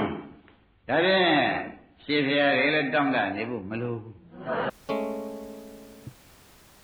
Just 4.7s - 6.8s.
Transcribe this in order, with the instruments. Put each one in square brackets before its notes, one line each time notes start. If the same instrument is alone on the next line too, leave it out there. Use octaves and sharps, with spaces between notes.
[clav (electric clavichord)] G#3 A3 C#4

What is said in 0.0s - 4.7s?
ဖြင့်ရှင်းဖျားတွေလည်းတောင်းတနေဖို့မလိုဘူး